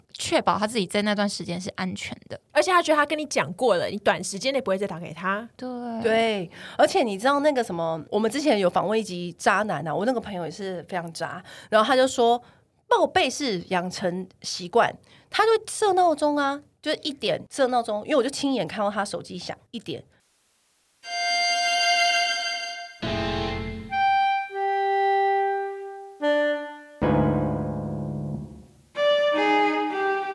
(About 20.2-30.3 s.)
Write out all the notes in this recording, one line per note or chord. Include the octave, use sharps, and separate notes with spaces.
F5 G6
F1 F#2 A#2 D3 A3 C4 E4 G#4
G5
G4
D4
D2 G#2 F3 D#4 B4 G#5
D5
D#4 G#4
G4